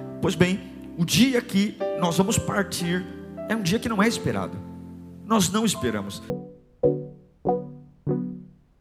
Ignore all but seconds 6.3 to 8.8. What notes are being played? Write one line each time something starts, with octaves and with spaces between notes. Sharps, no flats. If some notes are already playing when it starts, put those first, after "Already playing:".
Already playing: D3 F#3 B3
D3 F#3 B3
D3 F#3 B3
D3 F#3 B3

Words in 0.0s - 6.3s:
Pois bem, o dia que nós vamos partir é um dia que não é esperado. Nós não esperamos.